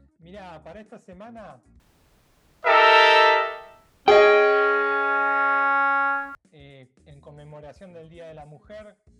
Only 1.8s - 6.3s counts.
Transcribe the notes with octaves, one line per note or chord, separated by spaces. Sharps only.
E4 G4 A4 A#4 D#5 E5
C#4 G#4 D#5 G5